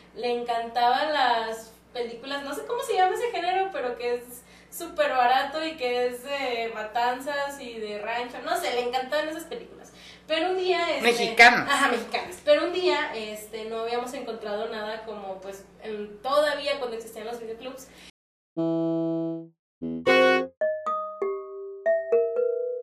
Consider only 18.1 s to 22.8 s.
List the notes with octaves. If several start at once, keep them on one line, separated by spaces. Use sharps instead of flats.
E3
E2
F2 F#4 G#4 A#4 C5
D#5
D#6
G4
E5
A#4
B4